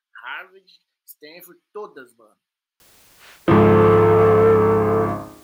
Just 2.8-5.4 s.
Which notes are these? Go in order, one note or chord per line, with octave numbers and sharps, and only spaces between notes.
G#1 C#2 F3 A4